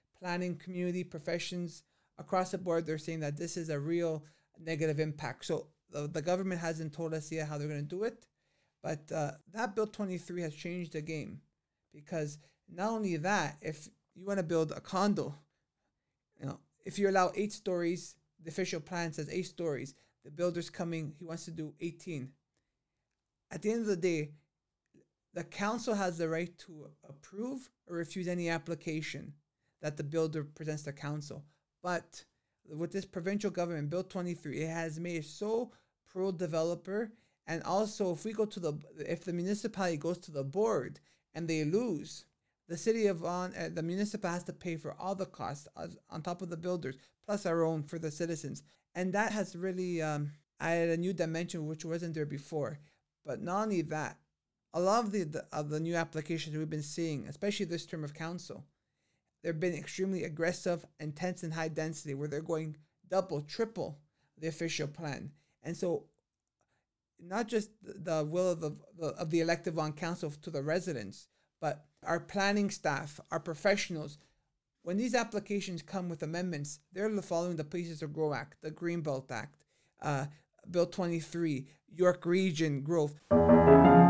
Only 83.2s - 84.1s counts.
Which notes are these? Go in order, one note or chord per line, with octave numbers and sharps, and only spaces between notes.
E2 D5
E2 D5
C#3 E5
F3 F5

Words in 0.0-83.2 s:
planning community professions across the board. They're saying that this is a real negative impact. So the, the government hasn't told us yet how they're going to do it. But uh, that Bill 23 has changed the game because not only that, if you want to build a condo, you know, if you allow eight stories, the official plan says eight stories. The builder's coming, he wants to do 18. At the end of the day, the council has the right to approve or refuse any application that the builder presents to council. But with this provincial government, Bill 23, it has made it so pro developer. And also, if we go to the, if the municipality goes to the board and they lose, the city of Vaughan uh, the municipal has to pay for all the costs on top of the builders plus our own for the citizens. And that has really um, added a new dimension which wasn't there before. But not only that a lot of the, the of the new applications we've been seeing especially this term of council they've been extremely aggressive intense and high density where they're going double triple the official plan. And so not just the will of the of the elective on council to the residents but our planning staff, our professionals, when these applications come with amendments, they're following the Places to Grow Act, the Greenbelt Act, uh, Bill 23, York Region growth.